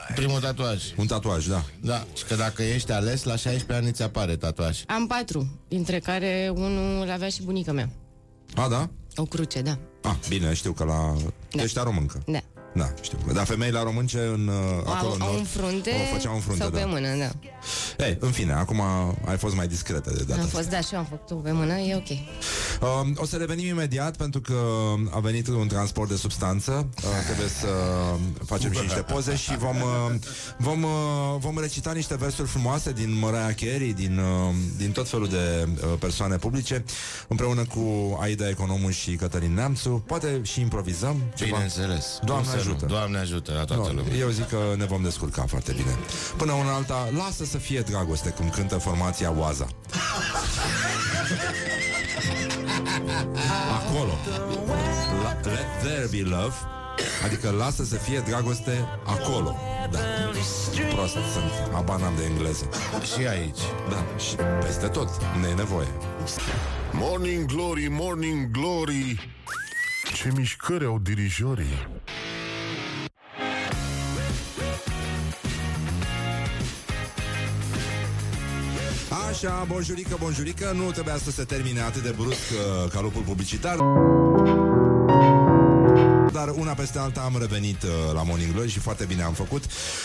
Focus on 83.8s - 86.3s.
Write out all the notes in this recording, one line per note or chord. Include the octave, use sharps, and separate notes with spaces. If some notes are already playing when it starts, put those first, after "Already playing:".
Already playing: C#3 B5
E2
G3
B2
C#3 A#5
E2
B2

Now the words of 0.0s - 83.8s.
primul tatuaj un tatuaj, da Da, și că dacă ești ales La 16 ani îți apare tatuaj Am patru, dintre care unul l avea și bunica mea. A, da? O cruce, da. Ah, bine, știu că la... Da. Ești româncă Da. Da, știu Dar femeile la românce în, uh, acolo Au, în au nord, în frunte, O făceau în frunte, sau pe da mână, da. Ei, în fine, acum ai fost mai discretă de data Am asta. fost, da, și eu am făcut-o pe mână, e ok. Um, o să revenim imediat pentru că a venit un transport de substanță. Uh, trebuie să facem și niște poze și vom, uh, vom, uh, vom recita niște versuri frumoase din Mariah Carey, din, uh, din tot felul de uh, persoane publice, împreună cu Aida Economu și Cătălin Neamțu. Poate și improvizăm ceva. Bineînțeles Doamne Cum să nu? ajută. Doamne ajută la toată No, lumea eu zic că ne vom descurca foarte bine. Până una alta, lasă să fie dragoste cum cântă formația Oaza. Acolo. La, let there be love. Adică lasă să fie dragoste acolo. Da. Prost sunt. Habar n-am de engleză. Și aici Da. Și peste tot. Ne e nevoie. Morning Glory, Morning Glory Ce mișcări au dirijorii Așa, bonjurică, bonjurică Nu trebuia să se termine atât de brusc uh, Ca lupul publicitar